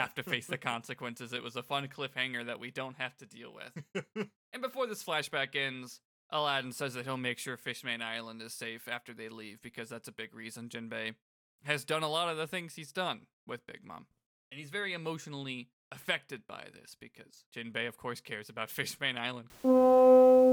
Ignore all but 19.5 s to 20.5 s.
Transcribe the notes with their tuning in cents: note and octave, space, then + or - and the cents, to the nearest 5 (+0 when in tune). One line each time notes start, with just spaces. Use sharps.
C4 -40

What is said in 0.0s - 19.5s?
have to face the consequences. It was a fun cliffhanger that we don't have to deal with. and before this flashback ends, Aladdin says that he'll make sure Fishman Island is safe after they leave because that's a big reason Jinbei has done a lot of the things he's done with Big Mom. And he's very emotionally affected by this because Jinbei, of course, cares about Fishman Island